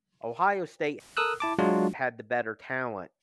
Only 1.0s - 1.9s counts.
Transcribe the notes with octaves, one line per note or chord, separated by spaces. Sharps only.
A4 A#4 D#6 E6 F#6
E4 A5 D6
F#3 G#3 D4 F4 F#4